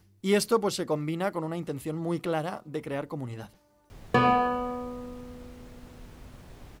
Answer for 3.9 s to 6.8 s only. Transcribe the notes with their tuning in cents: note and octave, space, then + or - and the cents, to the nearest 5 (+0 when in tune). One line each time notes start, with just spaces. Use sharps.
B3 +0 D5 -45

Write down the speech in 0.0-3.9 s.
Y esto pues se combina con una intención muy clara de crear comunidad.